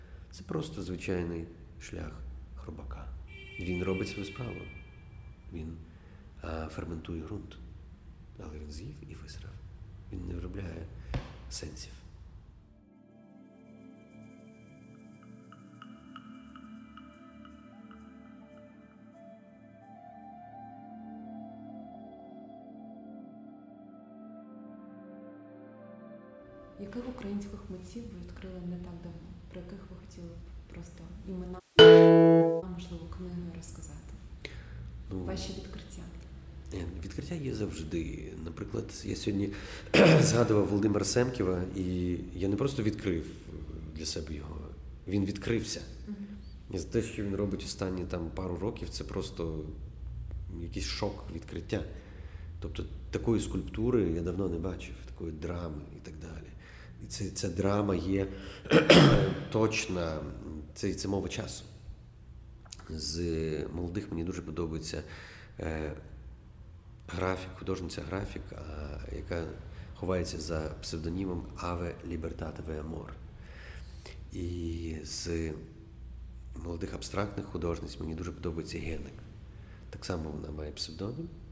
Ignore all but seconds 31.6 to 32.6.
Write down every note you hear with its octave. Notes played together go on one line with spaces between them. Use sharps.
E3 E4 A4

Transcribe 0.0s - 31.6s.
Це просто звичайний шлях хробака. Він робить свою справу. Він а, ферментує ґрунт. Але він з'їв і висрав. Він не виробляє сенсів. Яких українських митців ви відкрили не так давно, про яких ви хотіли б просто імена,